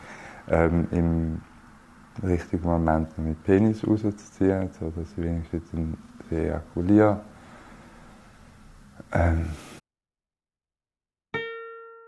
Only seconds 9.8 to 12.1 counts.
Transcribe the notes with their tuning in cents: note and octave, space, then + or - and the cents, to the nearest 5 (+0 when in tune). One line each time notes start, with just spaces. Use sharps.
A#4 -30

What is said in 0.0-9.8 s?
ähm, im richtigen Moment noch mit Penis rauszuziehen, sodass ich wenigstens ejakuliere. Ähm,